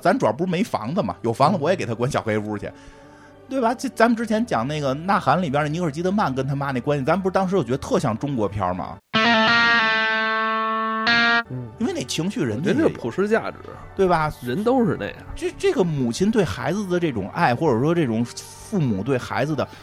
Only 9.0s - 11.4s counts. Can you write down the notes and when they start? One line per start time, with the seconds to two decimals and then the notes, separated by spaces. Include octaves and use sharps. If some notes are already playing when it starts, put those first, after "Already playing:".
9.15 A3
9.25 A#3
9.34 A3
9.47 A#3
9.79 A3
11.07 A#3